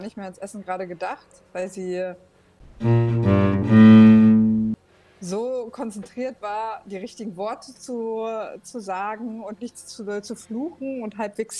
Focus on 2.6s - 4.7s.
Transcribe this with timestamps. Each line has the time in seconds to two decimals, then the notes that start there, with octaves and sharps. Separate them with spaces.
2.81 A#2
3.24 G2
3.65 A2